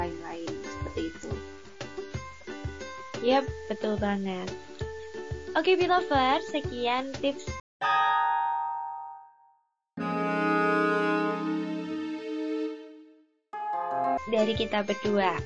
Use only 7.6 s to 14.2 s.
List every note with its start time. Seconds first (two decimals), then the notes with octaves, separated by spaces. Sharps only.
7.81 G5 A5 A#5 D#6 F#6 G#6
9.97 F3 G#3 A#3 C#4 D#4 A4
13.53 G#4
13.73 F3
13.91 C3
14.04 C4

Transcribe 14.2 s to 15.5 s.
dari kita berdua.